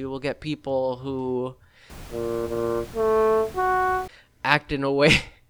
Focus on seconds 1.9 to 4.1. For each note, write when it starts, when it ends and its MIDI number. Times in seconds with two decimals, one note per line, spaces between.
2.11 2.47 46
2.48 2.80 46
2.96 3.44 57
3.56 4.04 66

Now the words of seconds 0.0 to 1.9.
You will get people who